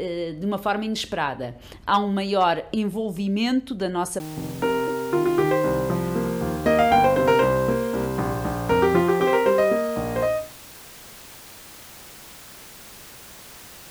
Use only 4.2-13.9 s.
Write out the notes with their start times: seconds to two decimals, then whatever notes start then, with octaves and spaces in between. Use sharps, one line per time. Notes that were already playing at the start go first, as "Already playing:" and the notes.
Already playing: D#3
4.37 F1
4.62 C3 A#4
4.87 C3
5.13 D#3 F4
5.26 F4
5.38 D#3 G4
5.51 C5
5.64 C2
5.90 F3
6.15 A#3
6.41 D#2
6.66 A#3 D#5
6.79 F5
6.91 G1 G5
7.04 C5
7.16 C3 C5
7.28 A#4
7.39 C2 C5
7.68 A#3
7.93 C2
8.18 A#1
8.45 A#1
8.69 F2 A#4
8.82 G4
8.94 F3 F4
9.08 G4
9.20 C4 G4
9.27 C5
9.33 A#4
9.46 G3 C5
9.58 D#5
9.71 A#3
9.96 A#1
10.16 C5
10.22 D#5